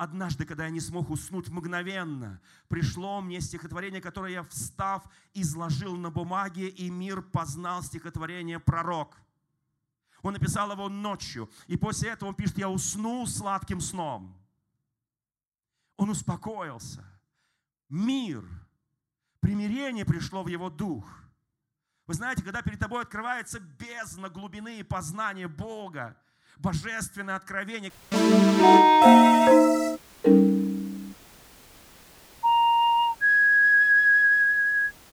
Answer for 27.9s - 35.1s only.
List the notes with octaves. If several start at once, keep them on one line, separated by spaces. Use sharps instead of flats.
G3 A3 E4
D#4 F#4 F#5
A#3 C5 E5 F5
D#4 C5
G3 C#4 D#4 A4 A#4
A#5
G#6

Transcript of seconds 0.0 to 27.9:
однажды, когда я не смог уснуть мгновенно, пришло мне стихотворение, которое я, встав, изложил на бумаге, и мир познал стихотворение «Пророк». Он написал его ночью, и после этого он пишет, я уснул сладким сном. Он успокоился. Мир, примирение пришло в его дух. Вы знаете, когда перед тобой открывается бездна глубины и познания Бога, божественное откровение